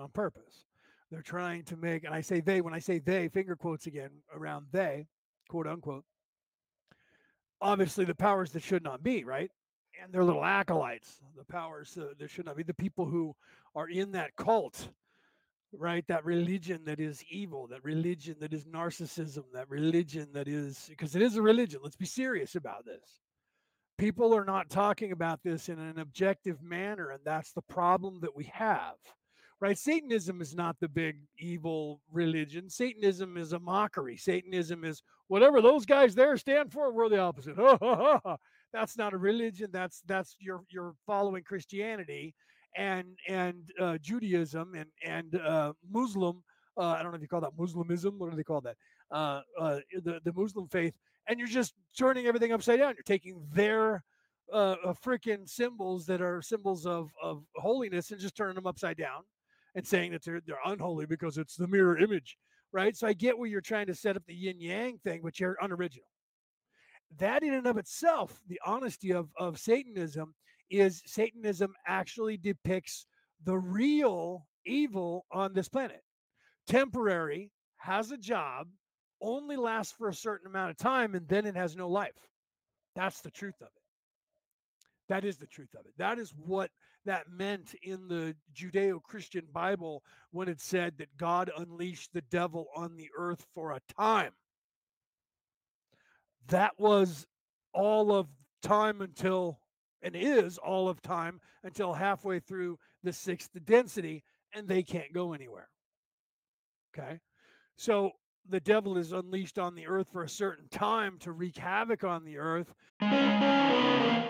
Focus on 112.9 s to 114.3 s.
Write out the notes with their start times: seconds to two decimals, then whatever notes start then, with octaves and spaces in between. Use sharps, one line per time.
113.02 G#3
113.12 C#4 C#5
113.21 G#3
113.41 E2 C#4 C#5
113.60 D#4
113.70 B3 B4
113.79 C#3
113.99 E2 A#3 A#4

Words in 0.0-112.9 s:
on purpose. They're trying to make, and I say they when I say they, finger quotes again around they, quote unquote obviously the powers that should not be, right? And their little acolytes, the powers uh, that should not be, the people who are in that cult, right? That religion that is evil, that religion that is narcissism, that religion that is, because it is a religion. Let's be serious about this. People are not talking about this in an objective manner, and that's the problem that we have right? Satanism is not the big evil religion. Satanism is a mockery. Satanism is whatever those guys there stand for. We're the opposite. that's not a religion. That's that's you're you're following Christianity, and and uh, Judaism and and uh, Muslim. Uh, I don't know if you call that Muslimism. What do they call that? Uh, uh, the the Muslim faith, and you're just turning everything upside down. You're taking their uh, freaking symbols that are symbols of of holiness and just turning them upside down, and saying that they're they're unholy because it's the mirror image, right? So I get where you're trying to set up the yin yang thing, but you're unoriginal. That in and of itself, the honesty of of Satanism is Satanism actually depicts the real evil on this planet. Temporary, has a job, only lasts for a certain amount of time, and then it has no life. That's the truth of it. That is the truth of it. That is what that meant in the Judeo Christian Bible when it said that God unleashed the devil on the earth for a time. That was all of time until and is all of time until halfway through the sixth density, and they can't go anywhere. Okay. So the devil is unleashed on the earth for a certain time to wreak havoc on the earth,